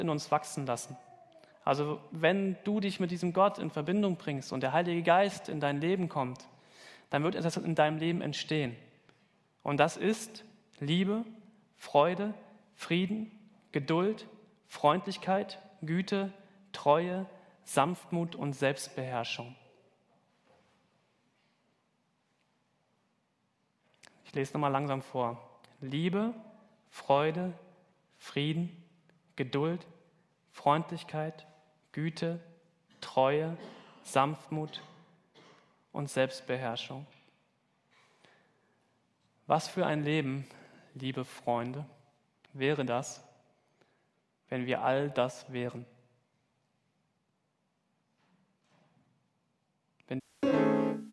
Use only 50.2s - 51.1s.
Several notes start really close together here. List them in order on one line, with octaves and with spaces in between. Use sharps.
C#4 C4 D#3 A3 G#4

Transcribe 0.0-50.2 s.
in uns wachsen lassen. Also wenn du dich mit diesem Gott in Verbindung bringst und der Heilige Geist in dein Leben kommt, dann wird etwas in deinem Leben entstehen. Und das ist Liebe, Freude, Frieden, Geduld, Freundlichkeit, Güte, Treue, Sanftmut und Selbstbeherrschung. Ich lese nochmal langsam vor. Liebe, Freude, Frieden, Geduld, Freundlichkeit, Güte, Treue, Sanftmut und Selbstbeherrschung. Was für ein Leben, liebe Freunde, wäre das, wenn wir all das wären. Wenn